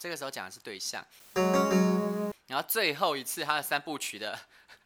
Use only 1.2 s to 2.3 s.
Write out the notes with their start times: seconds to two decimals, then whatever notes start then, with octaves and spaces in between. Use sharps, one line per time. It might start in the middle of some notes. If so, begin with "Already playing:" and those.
1.35 F#3 G#3
1.54 C#4
1.71 F#3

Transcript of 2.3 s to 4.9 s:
然后最后一次她的三部曲的